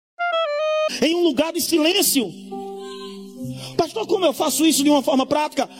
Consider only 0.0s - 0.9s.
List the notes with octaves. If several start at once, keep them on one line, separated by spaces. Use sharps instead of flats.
F5
E5
D5
D#5